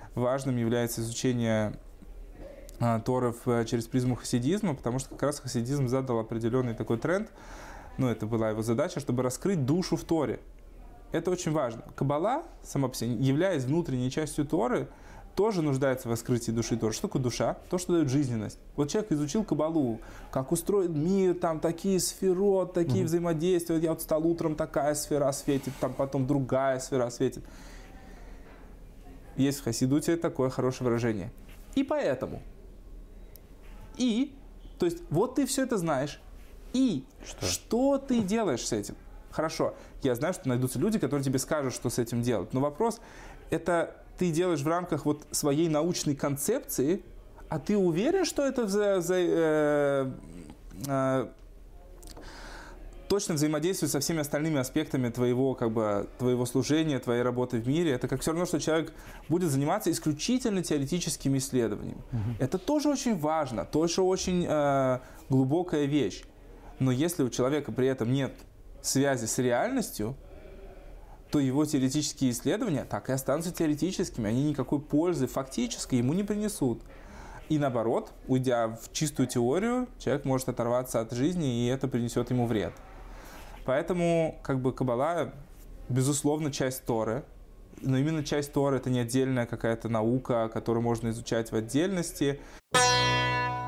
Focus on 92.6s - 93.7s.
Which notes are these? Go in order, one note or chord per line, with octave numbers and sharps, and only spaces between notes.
B1 B3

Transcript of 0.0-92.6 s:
важным является изучение э, Торов э, через призму хасидизма, потому что как раз хасидизм задал определенный такой тренд, ну, это была его задача, чтобы раскрыть душу в Торе. Это очень важно. Кабала, сама по себе, являясь внутренней частью Торы, тоже нуждается в раскрытии души Торы. Что такое душа? То, что дает жизненность. Вот человек изучил Кабалу, как устроен мир, там такие сферы, такие угу. взаимодействия. Я вот стал утром, такая сфера светит, там потом другая сфера светит. Есть в Хасидуте такое хорошее выражение. И поэтому. И, то есть, вот ты все это знаешь. И что, что ты делаешь с этим? Хорошо, я знаю, что найдутся люди, которые тебе скажут, что с этим делать. Но вопрос, это ты делаешь в рамках вот своей научной концепции, а ты уверен, что это за, за, э, э, точно взаимодействует со всеми остальными аспектами твоего, как бы, твоего служения, твоей работы в мире. Это как все равно, что человек будет заниматься исключительно теоретическими исследованиями. Угу. Это тоже очень важно, тоже очень э, глубокая вещь. Но если у человека при этом нет связи с реальностью, то его теоретические исследования так и останутся теоретическими. Они никакой пользы фактически ему не принесут. И наоборот, уйдя в чистую теорию, человек может оторваться от жизни, и это принесет ему вред. Поэтому, как бы, Каббала, безусловно, часть Торы, но именно часть Торы это не отдельная какая-то наука, которую можно изучать в отдельности